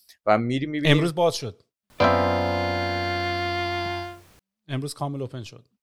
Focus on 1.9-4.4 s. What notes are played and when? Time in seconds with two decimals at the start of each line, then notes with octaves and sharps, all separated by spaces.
2.00 F#2 B3 C4 F4 C5 D5 E5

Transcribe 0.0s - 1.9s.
و میری می‌بینی امروز باز شد.